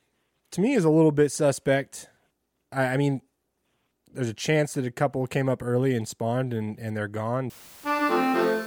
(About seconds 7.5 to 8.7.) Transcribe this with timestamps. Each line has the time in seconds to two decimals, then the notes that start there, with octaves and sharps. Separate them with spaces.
7.86 D4
7.99 D4
8.09 F3 A3 C4
8.34 C3 F3 A3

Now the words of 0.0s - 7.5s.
to me is a little bit suspect. I, I mean, there's a chance that a couple came up early and spawned and, and they're gone.